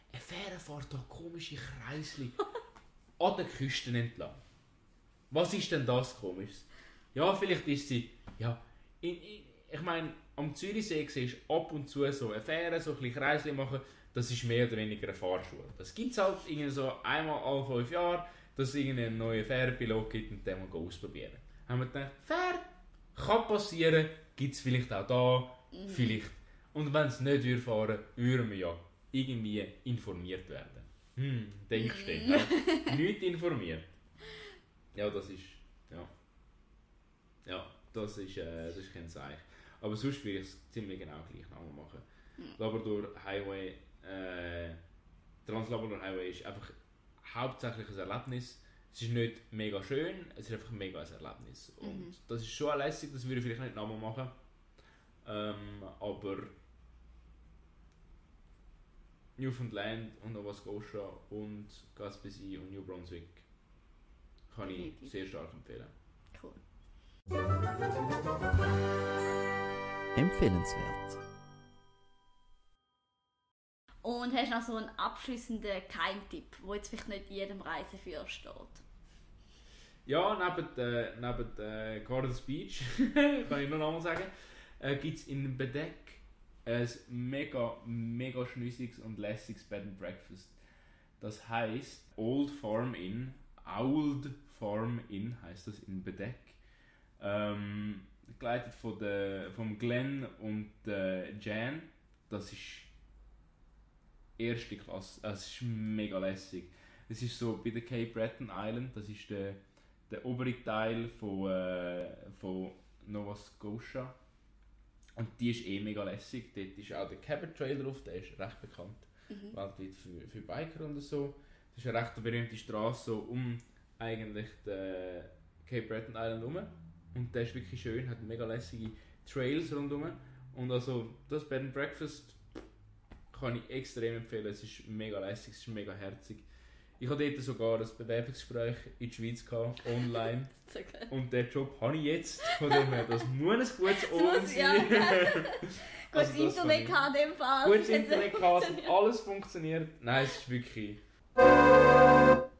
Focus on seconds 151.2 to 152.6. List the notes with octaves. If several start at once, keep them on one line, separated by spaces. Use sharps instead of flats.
D2 B3 C5